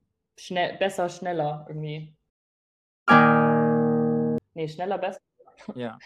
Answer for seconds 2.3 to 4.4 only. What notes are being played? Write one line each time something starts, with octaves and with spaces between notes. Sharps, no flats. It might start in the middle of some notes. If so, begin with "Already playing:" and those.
A#2 D#3 A#3 G#5 D6 F6